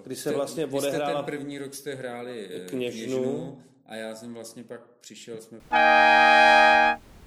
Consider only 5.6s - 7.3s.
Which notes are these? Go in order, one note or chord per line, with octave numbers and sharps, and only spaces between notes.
A#3 D#4 D#5 G5 G#5